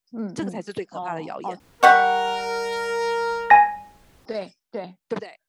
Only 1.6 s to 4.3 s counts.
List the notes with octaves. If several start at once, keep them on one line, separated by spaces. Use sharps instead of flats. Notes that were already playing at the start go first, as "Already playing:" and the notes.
G3 A#4 F#5 C#6
G#5 A#6